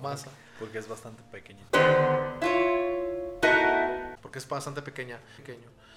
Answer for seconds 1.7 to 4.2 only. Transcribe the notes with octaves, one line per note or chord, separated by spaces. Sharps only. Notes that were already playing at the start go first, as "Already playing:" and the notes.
D3 D#3 B3 G4 C5 D5
E4 F4 C#5
A3 B3 D#4 E4 F#4 A#4